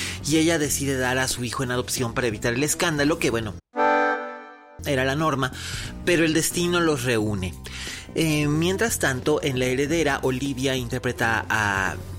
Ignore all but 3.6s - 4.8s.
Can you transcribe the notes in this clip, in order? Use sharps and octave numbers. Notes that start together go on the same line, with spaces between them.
B3 D4 A4 G5